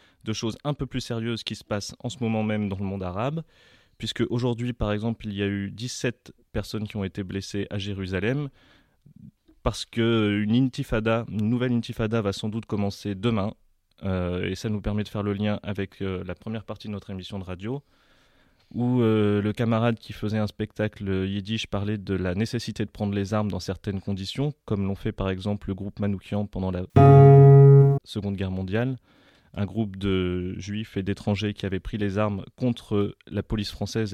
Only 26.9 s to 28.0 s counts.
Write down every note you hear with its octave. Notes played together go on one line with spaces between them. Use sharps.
C#3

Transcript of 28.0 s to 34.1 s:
Seconde Guerre mondiale, un groupe de juifs et d'étrangers qui avaient pris les armes contre la police française